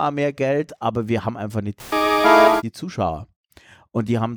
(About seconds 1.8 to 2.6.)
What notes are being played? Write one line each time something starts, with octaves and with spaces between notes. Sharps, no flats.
D#4 G#4 D6
A3 E4 F5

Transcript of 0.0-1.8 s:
auch mehr Geld, aber wir haben einfach nicht